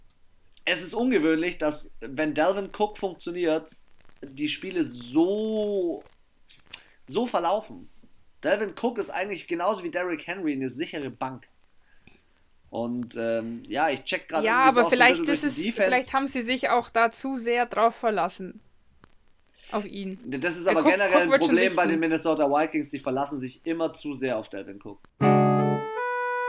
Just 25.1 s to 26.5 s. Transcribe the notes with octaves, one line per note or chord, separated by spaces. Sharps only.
C#3 G#3 D4 F#4 G#4
A4
B4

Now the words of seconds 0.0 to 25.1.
es ist ungewöhnlich, dass wenn Delvin Cook funktioniert, die Spiele so, so verlaufen. Delvin Cook ist eigentlich genauso wie Derrick Henry eine sichere Bank. Und ähm, ja, ich check gerade. Ja, aber vielleicht, so ist es, vielleicht haben sie sich auch da zu sehr drauf verlassen. Auf ihn. Das ist aber Cook, generell Cook ein Problem bei den Minnesota Vikings. Die verlassen sich immer zu sehr auf Delvin Cook.